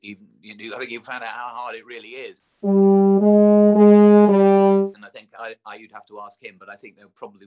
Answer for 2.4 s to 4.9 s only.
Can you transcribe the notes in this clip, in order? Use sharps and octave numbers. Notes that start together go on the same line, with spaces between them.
G3
G#3
G#3
G3